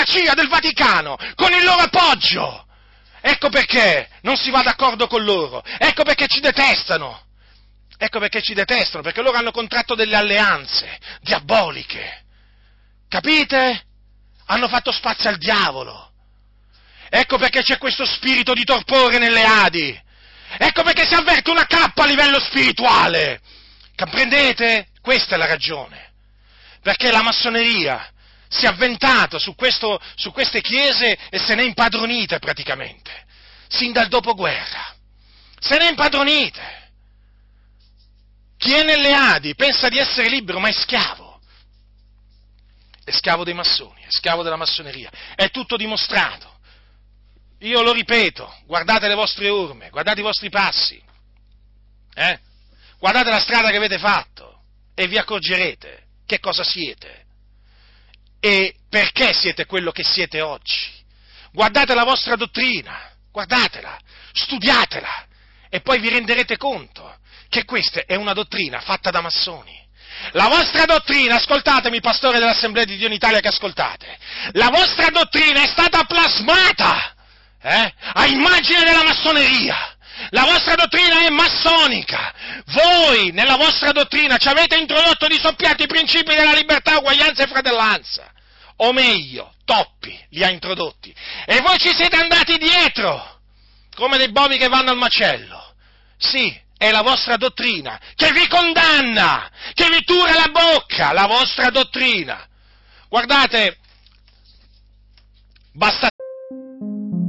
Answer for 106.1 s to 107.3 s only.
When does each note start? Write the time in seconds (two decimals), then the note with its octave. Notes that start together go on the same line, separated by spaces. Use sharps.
106.20 C5
106.51 C4
106.81 G#3
107.12 F3